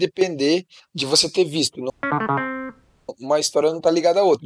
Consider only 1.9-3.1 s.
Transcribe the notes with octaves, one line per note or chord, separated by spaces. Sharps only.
C#4
D3
A3
C#3
C4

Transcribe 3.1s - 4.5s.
Uma história não tá ligada à outra.